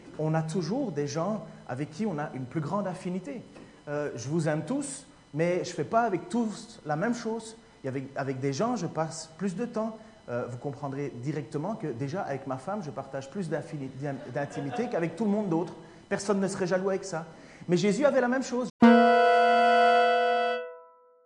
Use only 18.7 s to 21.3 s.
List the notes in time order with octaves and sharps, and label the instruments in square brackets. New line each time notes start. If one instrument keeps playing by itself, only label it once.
[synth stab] A#3 [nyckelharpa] B4 E5 [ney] F5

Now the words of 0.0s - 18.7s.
on a toujours des gens avec qui on a une plus grande affinité. je vous aime tous, mais je ne fais pas avec tous la même chose. Avec, des gens, je passe plus de temps. Euh, vous comprendrez directement que déjà avec ma femme, je partage plus d'intimité qu'avec tout le monde d'autre. Personne ne serait jaloux avec ça. Mais Jésus avait la même chose.